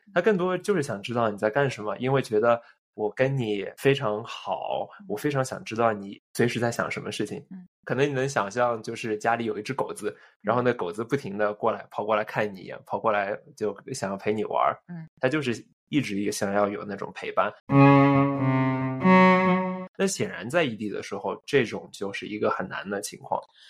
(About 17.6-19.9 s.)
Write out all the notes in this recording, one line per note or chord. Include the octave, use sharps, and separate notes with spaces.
C#3
C3
F#3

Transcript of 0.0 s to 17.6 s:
他更多就是想知道你在干什么，因为觉得我跟你非常好，我非常想知道你随时在想什么事情。嗯，可能你能想象，就是家里有一只狗子，然后那狗子不停的过来跑过来看你一眼，跑过来就想要陪你玩儿。嗯，它就是一直也想要有那种陪伴。